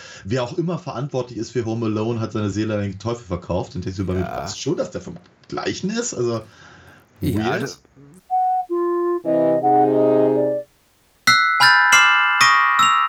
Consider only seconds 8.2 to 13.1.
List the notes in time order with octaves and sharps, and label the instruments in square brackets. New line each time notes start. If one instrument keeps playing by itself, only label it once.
[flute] F#5
F4
[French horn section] C3 E3 [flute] D#5
[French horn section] C3 D#4 G#4 [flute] F#5
[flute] D#5
D5
[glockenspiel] E6 F#6 B6 C7
G#5 B5 F6 G6 A6
C6 D6 F6 C7 E7 F#7
C#6 D#6 A#6 B6 D7 D#7
E6 F7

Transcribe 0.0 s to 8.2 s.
wer auch immer verantwortlich ist für Home Alone, hat seine Seele an den Teufel verkauft. Und denkst du, ja. was schon, dass der vom Gleichen ist? Also, Ja, das,